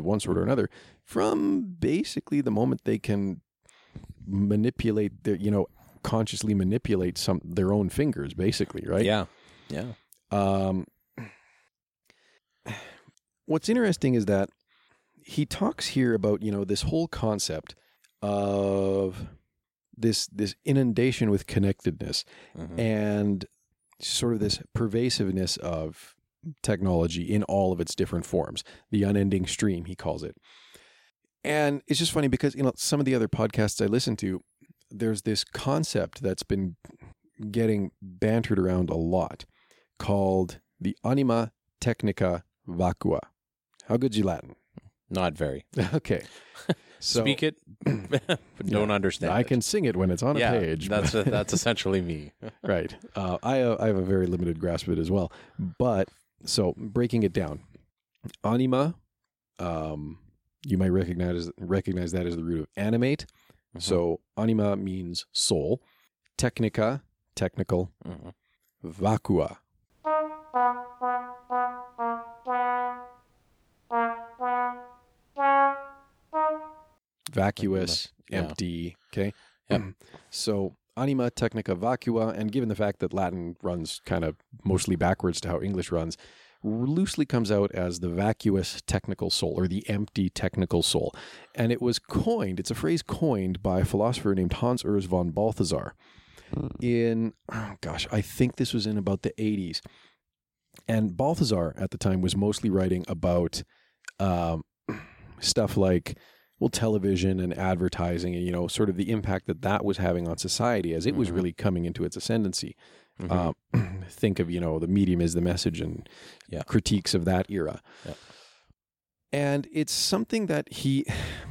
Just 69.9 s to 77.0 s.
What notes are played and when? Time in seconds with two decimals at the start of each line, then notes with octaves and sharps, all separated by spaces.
70.06 D#4
70.54 B3
71.02 B3
71.51 B3
71.99 A#3
72.47 B3
73.92 A#3
74.40 B3
75.38 C#4
76.34 D#4